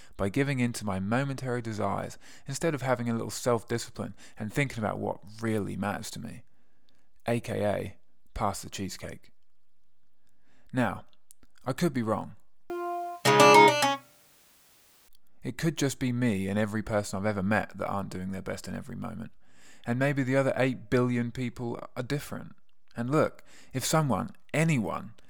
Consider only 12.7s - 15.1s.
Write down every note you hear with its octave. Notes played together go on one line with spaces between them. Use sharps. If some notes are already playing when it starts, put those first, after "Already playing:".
Already playing: F4
C#3 F3 G#3 D#4
D4
D#4
D4
C#4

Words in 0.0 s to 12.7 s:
by giving in to my momentary desires instead of having a little self discipline and thinking about what really matters to me. AKA, pass the cheesecake. Now, I could be wrong.